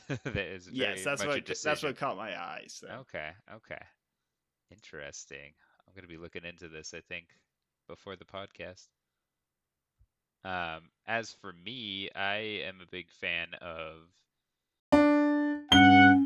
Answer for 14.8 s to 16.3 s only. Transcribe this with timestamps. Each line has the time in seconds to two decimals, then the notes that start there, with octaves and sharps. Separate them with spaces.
14.92 D4
15.72 G2 C#4 F#5 G7